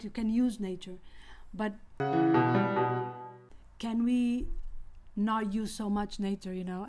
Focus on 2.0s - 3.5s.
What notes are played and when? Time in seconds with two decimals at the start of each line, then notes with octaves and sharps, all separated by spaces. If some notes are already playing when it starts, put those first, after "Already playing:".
Already playing: C#3 F#5
2.13 E3
2.34 B2
2.55 G3
2.76 B2